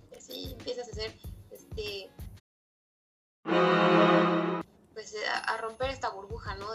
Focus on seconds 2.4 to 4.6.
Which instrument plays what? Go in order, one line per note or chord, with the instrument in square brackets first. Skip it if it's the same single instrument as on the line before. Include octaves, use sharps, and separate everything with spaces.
[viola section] E3 F3 G#3 E4 F#4 D#5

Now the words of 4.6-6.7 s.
pues a, romper esta burbuja, ¿no?